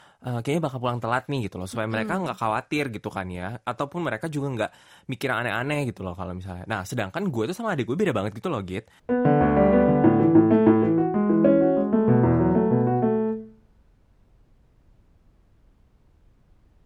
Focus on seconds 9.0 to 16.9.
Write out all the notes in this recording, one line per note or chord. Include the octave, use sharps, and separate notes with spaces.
B3
D3
D2
G3
B3
D3
A2
E3
A2
A3
A2
E3
F#4
G#3
E3
C#4
F#4
G#3
A3
B2
E2
F#3
A3
B2
F#4
A3